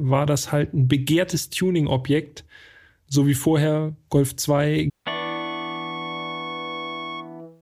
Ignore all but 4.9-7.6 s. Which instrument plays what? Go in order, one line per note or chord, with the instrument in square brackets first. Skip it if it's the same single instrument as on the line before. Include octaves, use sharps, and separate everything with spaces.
[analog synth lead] E3 [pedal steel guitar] B3 D4 D5 [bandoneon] C#6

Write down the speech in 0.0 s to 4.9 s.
war das halt ein begehrtes Tuning-Objekt, so wie vorher Golf 2